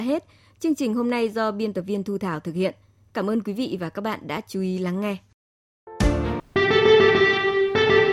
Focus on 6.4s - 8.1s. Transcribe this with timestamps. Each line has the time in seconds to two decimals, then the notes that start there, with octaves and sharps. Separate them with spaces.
6.57 G4
6.71 A4
6.86 A4
7.01 G4
7.16 G4
7.76 A4
7.90 G4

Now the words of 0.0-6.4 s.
hết. Chương trình hôm nay do biên tập viên Thu Thảo thực hiện. Cảm ơn quý vị và các bạn đã chú ý lắng nghe.